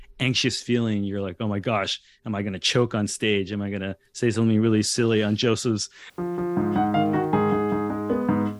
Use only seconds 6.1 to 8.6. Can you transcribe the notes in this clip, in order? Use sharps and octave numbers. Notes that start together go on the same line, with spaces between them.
F3
F3
G#2
G#2 F#5
D#3 F5
D#3 F#4
G#2 G#4
G#2
G#2
G#3
B3
G#2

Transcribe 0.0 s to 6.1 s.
anxious feeling, you're like, oh my gosh, am I going to choke on stage? Am I going to say something really silly on Joseph's